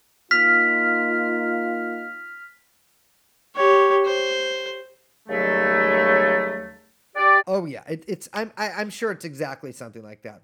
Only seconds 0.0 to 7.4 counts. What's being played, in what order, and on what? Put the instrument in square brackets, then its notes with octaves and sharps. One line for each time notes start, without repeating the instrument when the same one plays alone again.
[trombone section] A#3 D#4 F4 [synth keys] F6 [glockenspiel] B6
[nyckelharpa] G4 C#5
C5
[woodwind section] D#2 C#3 F#3 G3 A3
G4 D5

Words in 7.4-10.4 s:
Oh, yeah. It, it's. I'm. I, I'm sure it's exactly something like that.